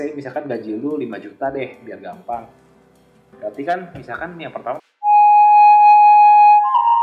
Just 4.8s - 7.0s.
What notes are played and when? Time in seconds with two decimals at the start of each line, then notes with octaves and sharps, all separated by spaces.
5.03 G#5
6.63 C6
6.74 A#5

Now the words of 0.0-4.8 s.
say misalkan gaji lu 5 juta deh, biar gampang. Berarti kan misalkan yang pertama